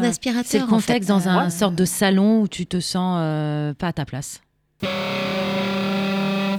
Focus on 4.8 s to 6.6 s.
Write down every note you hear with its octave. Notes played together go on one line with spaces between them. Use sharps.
G3 C#5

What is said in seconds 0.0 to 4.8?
d'aspirateur. C'est le en contexte fait. dans un Euh, sorte de salon où tu te sens euh, pas à ta place.